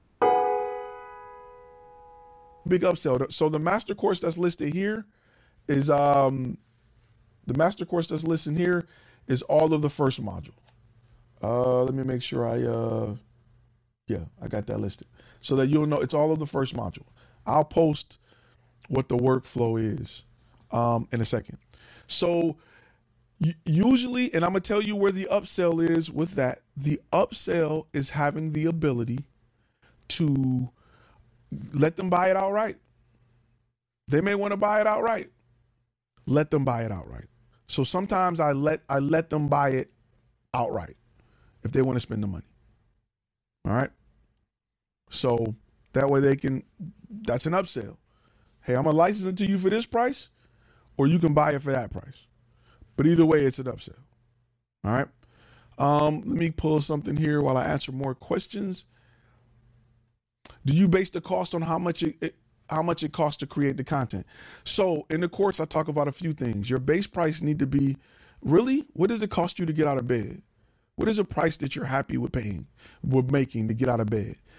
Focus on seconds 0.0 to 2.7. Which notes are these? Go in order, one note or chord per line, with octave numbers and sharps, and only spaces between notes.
G#4 B4 F#5